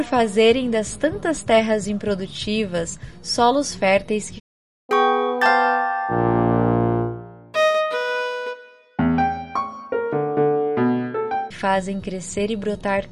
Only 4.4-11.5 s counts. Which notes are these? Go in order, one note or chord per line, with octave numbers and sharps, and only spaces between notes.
B3 G#4 G5 C#6
G4 C5 F5 A5 G6 A6
A#1 A#2
D#5
B4
E2
G5
C#6
A#4
D3
D3
B2
A4
G5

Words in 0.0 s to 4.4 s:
fazerem das tantas terras improdutivas solos férteis que